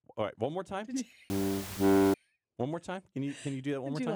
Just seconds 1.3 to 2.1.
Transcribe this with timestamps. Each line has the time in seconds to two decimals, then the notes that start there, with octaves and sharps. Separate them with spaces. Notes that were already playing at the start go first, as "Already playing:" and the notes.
Already playing: G2
1.76 G2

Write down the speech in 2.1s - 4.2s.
One more time. Can you can you do that one Did more time?